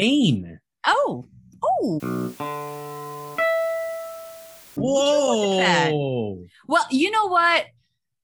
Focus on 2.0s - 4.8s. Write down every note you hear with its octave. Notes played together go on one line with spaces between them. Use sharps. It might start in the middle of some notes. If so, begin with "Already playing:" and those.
B1
D3
E5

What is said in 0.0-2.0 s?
Spain. oh. Oh.